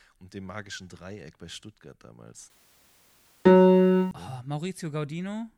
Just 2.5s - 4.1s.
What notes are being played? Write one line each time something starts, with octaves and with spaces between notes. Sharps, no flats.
F#3